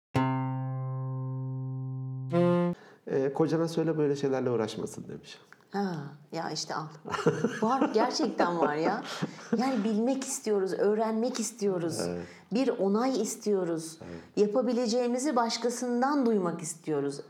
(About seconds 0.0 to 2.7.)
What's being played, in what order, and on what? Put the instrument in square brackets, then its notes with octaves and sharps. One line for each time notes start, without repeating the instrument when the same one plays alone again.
[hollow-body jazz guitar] C3
[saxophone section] F3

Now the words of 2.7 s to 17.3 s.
E, kocana söyle böyle şeylerle uğraşmasın demiş. Ha, ya işte al. Var gerçekten var ya. Yani bilmek istiyoruz, öğrenmek istiyoruz. Bir onay istiyoruz. Yapabileceğimizi başkasından duymak istiyoruz.